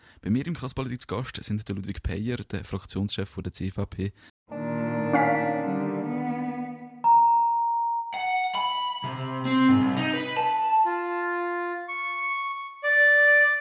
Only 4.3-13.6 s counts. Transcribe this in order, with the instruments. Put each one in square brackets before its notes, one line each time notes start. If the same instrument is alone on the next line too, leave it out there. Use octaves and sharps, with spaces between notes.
[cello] A#2 [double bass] D#3 [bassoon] D4
[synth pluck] C#4 F5 B6
[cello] D3 G3
B3
[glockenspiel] A#5
[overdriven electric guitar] F#5
B5
C3
C4
G#2
C2
D#4
B4
A5
[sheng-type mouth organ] F4
C#6
D5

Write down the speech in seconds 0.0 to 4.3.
Bei mir im Krasspolitik zu Gast sind der Ludwig Peyer, der Fraktionschef der CVP